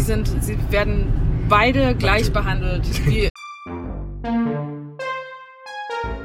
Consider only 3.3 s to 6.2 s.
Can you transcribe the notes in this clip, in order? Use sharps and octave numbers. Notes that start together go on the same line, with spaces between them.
D6
F2
G1
A#3
D3
C5
G#5
A#4
A1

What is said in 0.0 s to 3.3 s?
sind, sie werden beide gleich behandelt wie